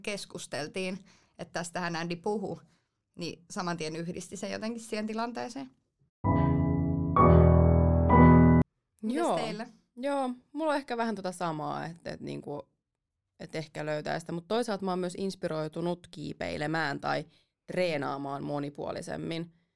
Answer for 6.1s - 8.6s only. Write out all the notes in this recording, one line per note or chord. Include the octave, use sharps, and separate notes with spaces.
F#1 E2 C#3 E3 B5
E1 E2 B2 C#6
E2 B2 B3 B5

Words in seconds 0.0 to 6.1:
keskusteltiin, että tästähän Andy puhu, niin saman tien yhdisti se jotenkin siihen tilanteeseen.